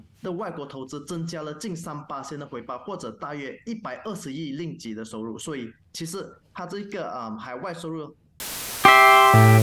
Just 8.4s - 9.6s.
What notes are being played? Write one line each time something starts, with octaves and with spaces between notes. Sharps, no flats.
G4 E5 C6
A2